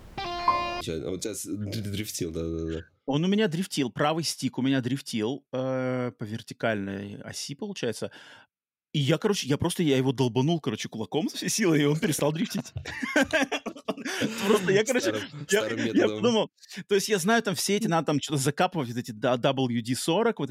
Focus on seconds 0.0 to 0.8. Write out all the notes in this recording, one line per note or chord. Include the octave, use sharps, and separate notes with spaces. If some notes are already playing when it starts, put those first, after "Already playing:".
G4
F4
C6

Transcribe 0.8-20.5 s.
У тебя, у тебя дрифтил, да-да-да. Он у меня дрифтил, правый стик у меня дрифтил э, по вертикальной оси, получается, и я, короче, я просто, я его долбанул, короче, кулаком со всей силы, и он перестал дрифтить. Просто я, короче, я подумал, то есть я знаю там все эти, надо там что-то закапывать, вот эти WD-40, вот